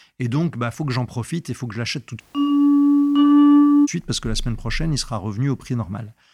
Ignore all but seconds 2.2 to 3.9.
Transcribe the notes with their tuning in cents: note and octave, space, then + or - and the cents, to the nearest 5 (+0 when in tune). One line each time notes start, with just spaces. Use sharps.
D4 -45
D4 -20